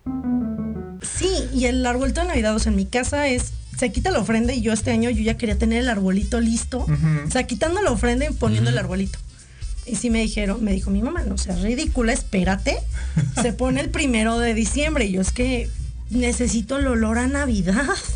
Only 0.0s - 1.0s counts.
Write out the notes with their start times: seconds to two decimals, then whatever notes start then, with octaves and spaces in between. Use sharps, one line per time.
0.06 D#2 C4
0.24 B3
0.32 D#2
0.41 A3
0.57 D#2 A3
0.76 F#3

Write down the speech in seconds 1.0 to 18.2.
sí, y el arbolito de Navidad, o sea, en mi casa es, se quita la ofrenda y yo este año yo ya quería tener el arbolito listo. Ujú. O sea, quitando la ofrenda y poniendo el arbolito. Y sí me dijeron, me dijo mi mamá, no seas ridícula, espérate. Se pone el primero de diciembre y yo es que necesito el olor a Navidad.